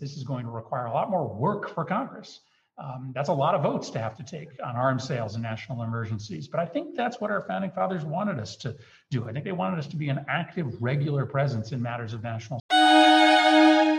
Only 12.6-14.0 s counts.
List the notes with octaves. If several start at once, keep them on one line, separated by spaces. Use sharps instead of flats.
D#4 F#5 G#5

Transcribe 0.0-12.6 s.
This is going to require a lot more work for Congress. Um, that's a lot of votes to have to take on arms sales and national emergencies. But I think that's what our founding fathers wanted us to do. I think they wanted us to be an active, regular presence in matters of national